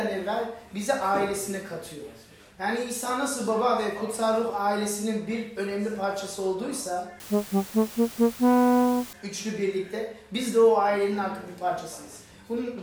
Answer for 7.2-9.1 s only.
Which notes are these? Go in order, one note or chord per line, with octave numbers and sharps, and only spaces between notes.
G#3
G3
A3
A#3
A#3
B3